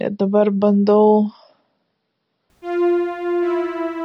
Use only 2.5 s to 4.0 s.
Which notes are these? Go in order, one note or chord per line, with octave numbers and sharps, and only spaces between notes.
F4
E4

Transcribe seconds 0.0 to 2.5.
dabar bandau